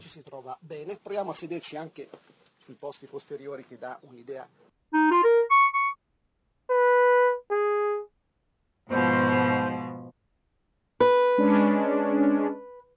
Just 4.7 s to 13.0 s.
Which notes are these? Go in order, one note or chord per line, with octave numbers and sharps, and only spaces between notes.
D#4
F4
A#4
C#6
C#6
B4
G#4
G#2 B2 F3 C5
B4
G#3 C#4 D4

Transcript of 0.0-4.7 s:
ci si trova bene, proviamo a sederci anche sui posti posteriori che dà un'idea